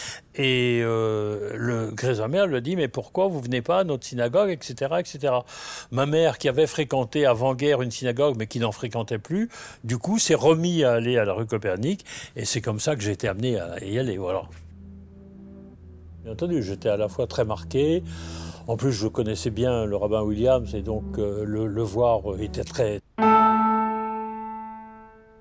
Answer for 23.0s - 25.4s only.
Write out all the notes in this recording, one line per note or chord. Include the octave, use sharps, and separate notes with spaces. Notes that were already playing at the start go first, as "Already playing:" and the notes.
A3 A4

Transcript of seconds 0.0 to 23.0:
et euh, le Grésamer lui dit mais pourquoi vous venez pas à notre synagogue, etc., etc. Ma mère, qui avait fréquenté avant-guerre une synagogue, mais qui n'en fréquentait plus, du coup s'est remis à aller à la rue Copernic, et c'est comme ça que j'ai été amené à y aller. Voilà. Bien entendu, j'étais à la fois très marqué. En plus, je connaissais bien le rabbin Williams et donc euh, le, voir était très,